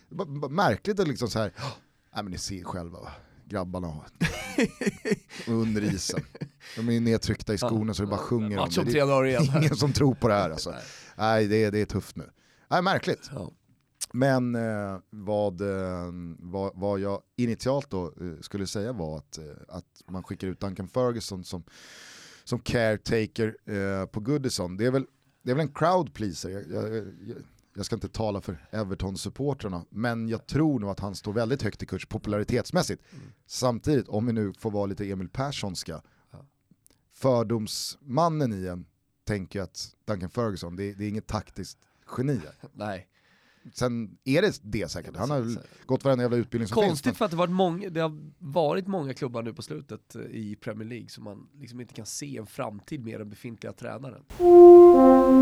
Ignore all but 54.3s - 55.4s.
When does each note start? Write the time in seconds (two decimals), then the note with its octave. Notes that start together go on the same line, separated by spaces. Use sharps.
54.40 F4
54.94 C4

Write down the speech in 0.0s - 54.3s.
märkligt att liksom så här, nej men ni ser själva va, grabbarna har under isen. De är nedtryckta i skorna så det bara sjunger om det. Det är ingen som tror på det här alltså. Nej. Nej, det är, det är tufft nu. Nej, märkligt. Men eh, vad, eh, vad, vad jag initialt då eh, skulle säga var att, eh, att man skickar ut Duncan Ferguson som, som caretaker eh, på Goodison. Det är väl, det är väl en crowd pleaser. Jag, jag, jag, jag ska inte tala för Everton-supportrarna, men jag tror nog att han står väldigt högt i kurs popularitetsmässigt. Samtidigt, om vi nu får vara lite Emil Perssonska, Ja. fördomsmannen i en tänker att Duncan Ferguson, det, det är inget taktiskt geni. Nej. Sen är det det säkert, han har gått varenda jävla utbildning som Konstigt finns. för att det, varit många, det har varit många klubbar nu på slutet eh, i Premier League som man liksom inte kan se en framtid med den befintliga tränaren.